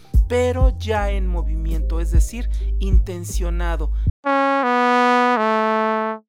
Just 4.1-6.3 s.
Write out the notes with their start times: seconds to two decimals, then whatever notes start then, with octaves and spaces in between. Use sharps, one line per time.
4.26 C#4
4.63 B3
5.37 A3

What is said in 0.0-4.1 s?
pero ya en movimiento, es decir, intencionado,